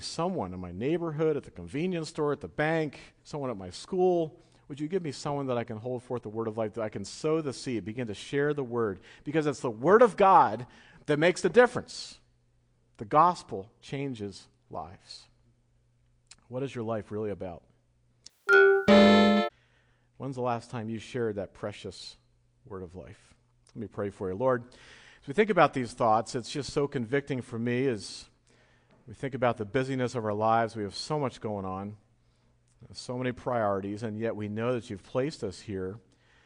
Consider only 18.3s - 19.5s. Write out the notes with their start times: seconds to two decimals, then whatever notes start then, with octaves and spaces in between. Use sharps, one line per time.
18.49 G4 F6 F#6
18.88 G2 G#3 F4 A4 D5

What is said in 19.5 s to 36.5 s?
When's the last time you shared that precious word of life? Let me pray for you. Lord, as we think about these thoughts, it's just so convicting for me as we think about the busyness of our lives. We have so much going on, so many priorities, and yet we know that you've placed us here